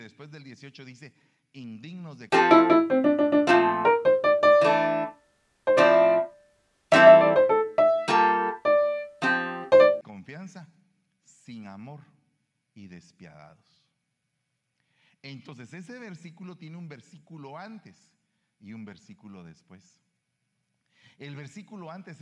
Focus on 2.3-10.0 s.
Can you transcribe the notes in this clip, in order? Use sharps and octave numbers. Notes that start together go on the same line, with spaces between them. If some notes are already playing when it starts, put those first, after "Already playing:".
F3 C4 F4 G4 A4
E4
E4
C4
D4
D4
D4
A#2 F3 A3 C4 F4
A#4
C5
D5
D5
E3 A3 D4
C5
A2 F3 C4 E4 D5
E3 G3 C4 E4 A4 E5
E5
D5
C5
A4
E5
G3 A#3 F4 A4
D5
F3 C4 G4
C5
D5